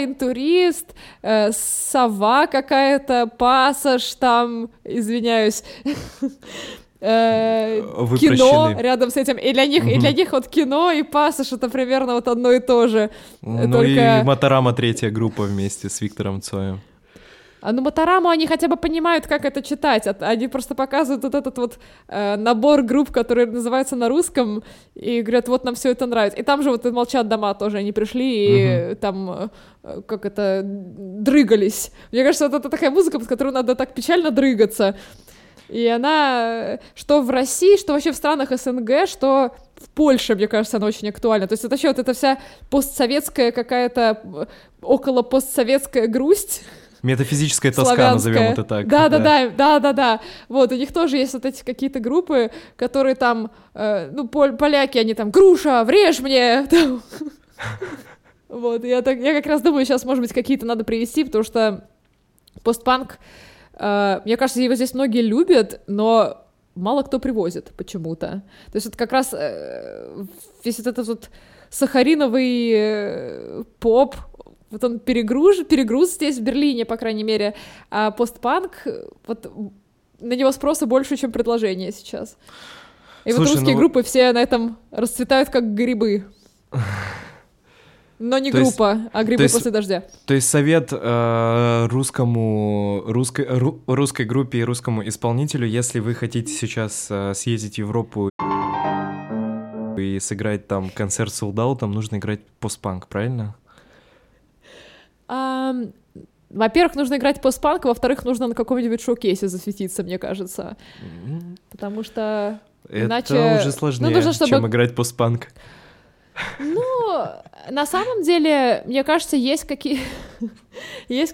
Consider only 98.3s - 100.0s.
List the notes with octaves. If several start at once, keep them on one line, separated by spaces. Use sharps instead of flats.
G2 D3 G3 A5 C6
A5 C6
A5 C6
G5 A#5
G2 D3 G3 D#5 G5
A2 A3
A2 A3